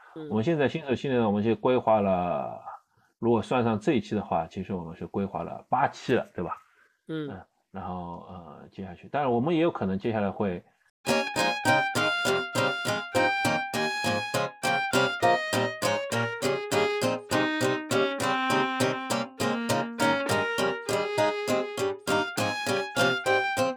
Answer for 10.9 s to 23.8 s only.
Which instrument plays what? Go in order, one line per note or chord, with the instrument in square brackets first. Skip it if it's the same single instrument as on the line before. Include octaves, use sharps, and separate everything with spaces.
[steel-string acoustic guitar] D#2 D#3 A#3 C#4 [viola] G#5
[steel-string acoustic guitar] A#2 F3 G#3 D#4 [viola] G#5
[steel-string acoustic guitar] C#3 G#3 D#4 [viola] G5
[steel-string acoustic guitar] G#2 D#3 G#3 D#4 [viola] F5
[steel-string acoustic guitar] F2 C3 G3
[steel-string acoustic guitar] C#3 G3 C4 D#4 [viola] F5
[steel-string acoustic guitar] F2 D#3 G#3
[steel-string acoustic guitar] G2 F3 C4 D#4 [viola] G5
[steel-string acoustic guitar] F2 D#3 A#3 C#4
[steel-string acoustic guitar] D#2 D#3 A#3 [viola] G#5
[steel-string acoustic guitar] G#2 F3 A#3
C#3 F3 G#3 C#4
[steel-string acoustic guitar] C#3 F3 A#3 [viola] G5
[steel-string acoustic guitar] C3 G3 C#4 [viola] F5
[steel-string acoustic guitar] C#3 F3 A#3 [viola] D#5
[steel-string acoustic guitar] A#2 G3 C4 D#4
[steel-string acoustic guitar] G#2 F3 G#3 D#4 [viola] C#5
[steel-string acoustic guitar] A#2 G3 C#4 [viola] A#4
[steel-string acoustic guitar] F2 C#3 G3 C#4 [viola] G#4
[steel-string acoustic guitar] G2 D#3 A#3 C#4 [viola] G#4
[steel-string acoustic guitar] A#2 F3 C4 D#4
[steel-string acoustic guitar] F2 C3 D#3 G#3 [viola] D#4
[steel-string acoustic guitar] C3 G3 C4
[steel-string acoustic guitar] D#2 C#3 G3 [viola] C#4
[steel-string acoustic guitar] C#3 G3 C#4 [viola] C4
[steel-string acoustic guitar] D#2 C#3 G#3 D#4
C3 D#3 G3 C#4
C3 G3 A#3 C#4
[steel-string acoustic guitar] C#3 G#3 C4 [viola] A#3
[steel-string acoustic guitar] C#3 F3 G#3 D#4
[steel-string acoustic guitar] G#2 D#3 A#3 D#4 [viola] C#4
[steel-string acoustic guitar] G2 D#3 G#3 D#4 [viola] A#4
[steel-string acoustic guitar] F2 C#3 G3 C#4
[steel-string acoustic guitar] G2 D#3 G3 [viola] G#4
[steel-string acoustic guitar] C#3 G#3 D#4
D#2 D#3 G#3 C4
G2 G3 C#4
[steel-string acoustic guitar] G2 D#3 A#3 D#4 [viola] F5
[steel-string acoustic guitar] G#2 F3 C4 D#4 [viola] G#5
[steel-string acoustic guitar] C#3 G3 C#4
[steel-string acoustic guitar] C3 F3 A#3 C#4 [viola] F5
[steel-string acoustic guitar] G#2 G3 C4 [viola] G5
[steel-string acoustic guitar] C#3 F3 C4